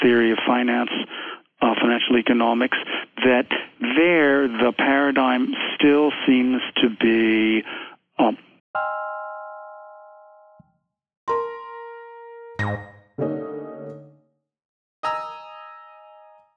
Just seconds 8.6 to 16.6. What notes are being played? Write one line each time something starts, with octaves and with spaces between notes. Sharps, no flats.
D#5 G5 G#5 C6 E6 F6
A#4 A5 A#5 C6
G#2 A#6
D3 G3 A3 A#3 C#4 D#4
D#5 G#5 A#5 E6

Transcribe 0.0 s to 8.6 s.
theory of finance uh, financial economics, that there the paradigm still seems to be um,